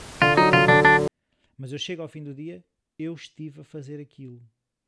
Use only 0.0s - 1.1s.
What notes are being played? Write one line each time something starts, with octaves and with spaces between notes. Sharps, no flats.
D3 F4
F#3 D#4
D3 F4
D3 D4
D4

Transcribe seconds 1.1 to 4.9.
Mas eu chego ao fim do dia, eu estive a fazer aquilo.